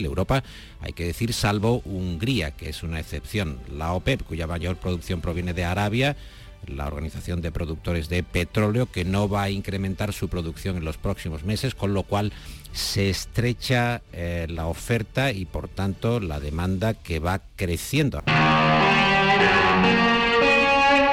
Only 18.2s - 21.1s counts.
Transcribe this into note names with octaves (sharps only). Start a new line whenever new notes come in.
D#2
G3
F#2
A#3
C#4